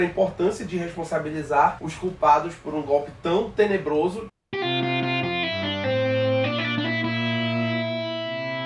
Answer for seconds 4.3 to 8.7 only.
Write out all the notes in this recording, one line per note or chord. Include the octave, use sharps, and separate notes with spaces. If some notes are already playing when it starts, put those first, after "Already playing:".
G4
C3 F4
F4
F4
F2 F4
E4
G2
D4
A2 C4
A#2 D4
E4
D4
D4
E4
E4
C3